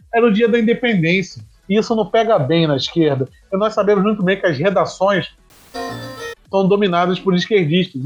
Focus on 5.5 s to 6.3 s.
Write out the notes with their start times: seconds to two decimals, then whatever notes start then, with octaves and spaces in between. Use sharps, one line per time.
5.74 C4 F4 F#4 A#4
5.88 A#1 A5
6.02 C4
6.17 A4 A#4 D#5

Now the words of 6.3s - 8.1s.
são dominadas por esquerdistas.